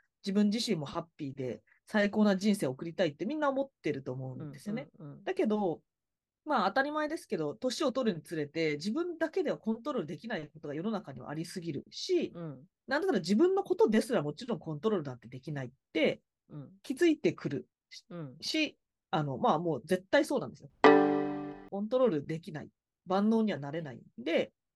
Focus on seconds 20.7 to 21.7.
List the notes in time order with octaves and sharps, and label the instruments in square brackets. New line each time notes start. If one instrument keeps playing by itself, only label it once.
[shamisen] D3 G3